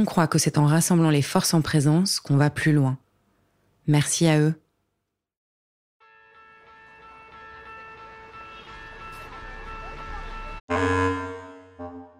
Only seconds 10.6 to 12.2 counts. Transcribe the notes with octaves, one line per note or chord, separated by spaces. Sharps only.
F2
F#2
F2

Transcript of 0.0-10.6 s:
croit que c'est en rassemblant les forces en présence qu'on va plus loin. Merci à eux.